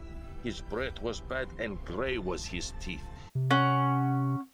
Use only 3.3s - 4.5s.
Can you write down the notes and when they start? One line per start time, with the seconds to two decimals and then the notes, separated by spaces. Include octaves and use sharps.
3.35 C3
3.51 C#4 F#5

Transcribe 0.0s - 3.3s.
His breath was bad, and gray was his teeth.